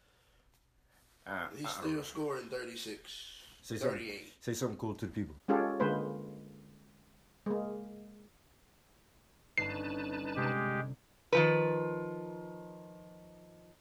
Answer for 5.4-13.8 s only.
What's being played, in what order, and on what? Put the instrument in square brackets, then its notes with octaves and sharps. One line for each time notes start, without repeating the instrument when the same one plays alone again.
[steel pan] G#3 C#4 F4 G4 A4
D3 G#3 A#3 B4 C5
G#3 A#3
[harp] G1 C#4 [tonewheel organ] D#4 B4 A5 [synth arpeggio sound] C7
[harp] C3 [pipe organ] G#3 G4
[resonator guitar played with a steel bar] D#3 F3 B4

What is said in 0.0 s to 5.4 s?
Uh, He's still scoring 36, Say something. 38. Say something cool to the people.